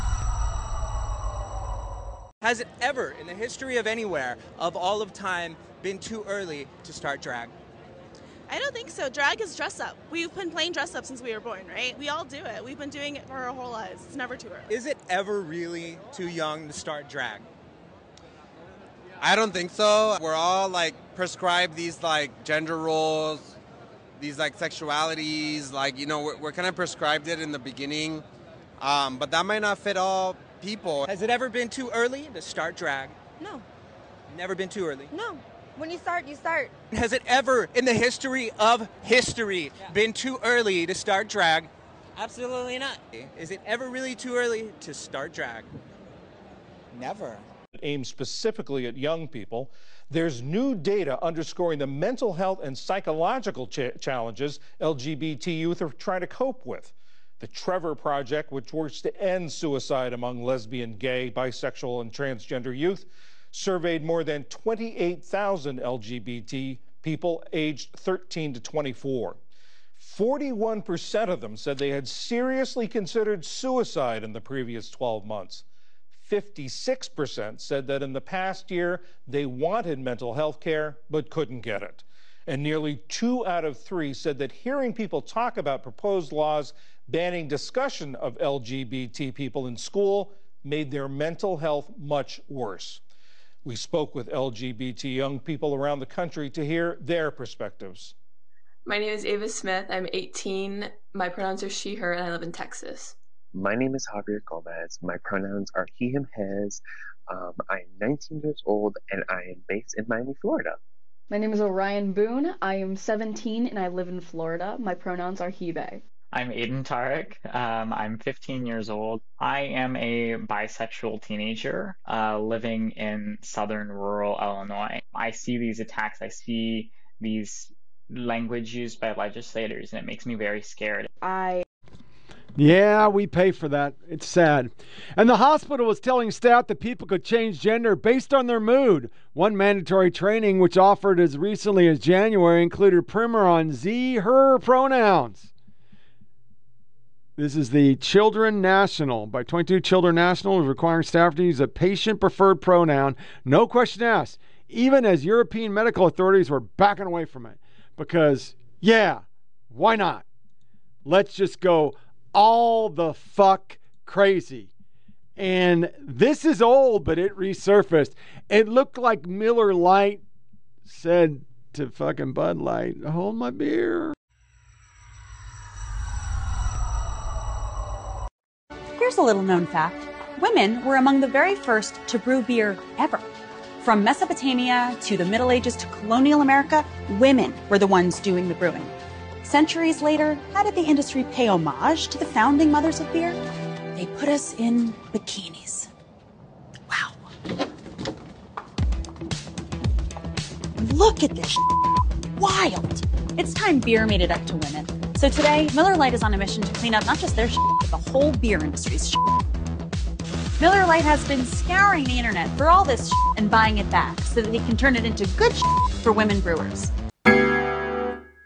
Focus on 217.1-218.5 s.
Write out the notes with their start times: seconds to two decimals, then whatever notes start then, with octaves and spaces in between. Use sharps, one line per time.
217.25 D2 B3 G4 G#6 C7 C#7